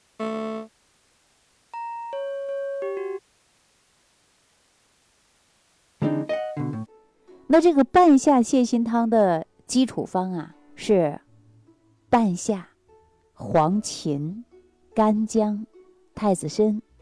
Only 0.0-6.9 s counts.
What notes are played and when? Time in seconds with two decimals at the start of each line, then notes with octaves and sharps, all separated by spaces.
0.20 A3
1.74 A#5
2.13 C#5
2.49 C#5
2.82 G4
2.97 F#4
6.02 D3 E3 G#3 C4 D4 D#4
6.29 D#5 F5 F#5
6.57 B2 D3
6.73 A2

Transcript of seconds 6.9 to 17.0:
那这个半夏泻心汤的基础方啊，是半夏、黄芩。干姜、太子参、